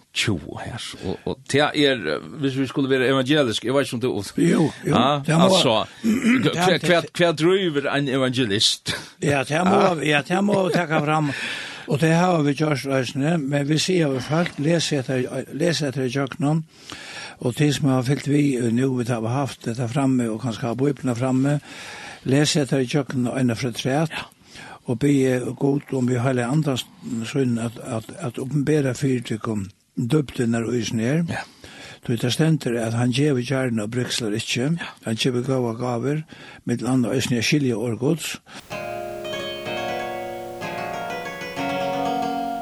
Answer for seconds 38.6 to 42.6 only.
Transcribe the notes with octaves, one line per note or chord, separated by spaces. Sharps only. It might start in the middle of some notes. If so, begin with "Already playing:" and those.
A#2 G#3
D#5
C#5
D#5
A#2 F#3 D#5
C#5
B4
C#5
A#2 F3 G#3 G#4
F#4
A#4
B4
C#5
B4
C#3 F#3 A#4
C#4
A#3
B3
A#3
A#3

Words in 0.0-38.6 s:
20 her. Og, og det er, hvis vi skulle være evangelisk, jeg vet ikke om det Jo, jo. Ah, det må, altså, hva, hva, hva driver en evangelist? ja, det må, ja, det må vi takke fram. Og det har vi gjort løsene, men vi sier jo folk, les etter, les etter i og de som har fyllt vi, nå vi har haft dette framme, og kanskje har bøyplene framme, les etter i kjøkkenen og enda fra træet, ja og be god om vi heilig andre sønn at, at, at åpenbæra fyrtikum døpte når øysen er. Ja. Du det stender at han gjev gjerne og bryksler ikke. Ja. Han gjev gav og gaver, med land og øysen skilje og gods.